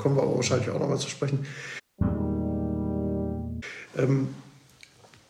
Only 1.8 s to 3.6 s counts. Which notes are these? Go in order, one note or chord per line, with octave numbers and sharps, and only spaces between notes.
E2 A#2 D#3 G3 G#3